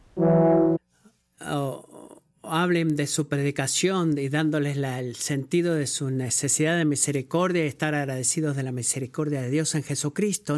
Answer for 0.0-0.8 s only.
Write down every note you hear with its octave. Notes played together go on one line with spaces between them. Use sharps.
E3 F#3